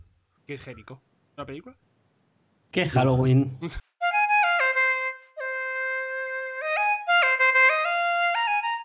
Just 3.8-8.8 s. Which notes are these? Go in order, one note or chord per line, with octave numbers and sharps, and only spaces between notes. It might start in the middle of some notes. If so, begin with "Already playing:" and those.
F5
G#5
G#5
F5
C5
C5
D#5
C5
D#5
G#5
F5
C5
C5
C5
D#5
F5
A#5
G#5
A#5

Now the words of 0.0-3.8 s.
¿Qué es Jericho? ¿Una película? ¿Qué Halloween?